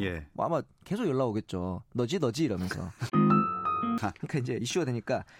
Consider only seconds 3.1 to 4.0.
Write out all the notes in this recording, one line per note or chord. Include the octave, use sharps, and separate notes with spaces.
D#3 G#3 C4 F4 D#6
E6
D#6
A#3